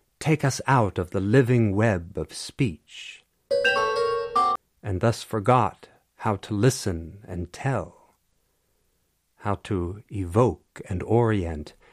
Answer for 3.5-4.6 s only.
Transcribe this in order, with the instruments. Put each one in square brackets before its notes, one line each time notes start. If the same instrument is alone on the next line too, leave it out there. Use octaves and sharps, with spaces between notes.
[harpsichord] B4 [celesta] C#5
[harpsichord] B4 G5 B5 [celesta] G6 E7 F7
[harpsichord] E4 A4 [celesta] C#6
[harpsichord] A#4 C#5
[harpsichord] C4 F#4 C5 [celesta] D6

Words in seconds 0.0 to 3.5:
take us out of the living web of speech,